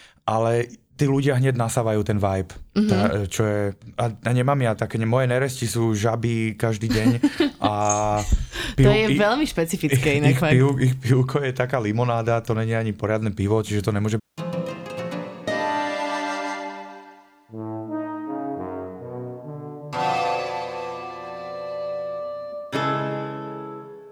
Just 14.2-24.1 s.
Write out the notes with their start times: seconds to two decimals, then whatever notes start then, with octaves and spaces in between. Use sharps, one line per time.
14.38 F3 G#3 A3 F4
14.53 E3 G3 C4
14.66 F4 C5 D#5
14.86 G#4 C5
14.97 F3 A3 F#4
15.11 F#3 A#3 D4 G#4 B4
15.47 G3 D4 D#5 F5 A5 B5
17.51 A2
17.88 D#4
18.27 C#3
18.56 F#2
19.01 B2
19.45 D3
19.93 F2 B2 D5
22.72 C#3 E3 G#3 A4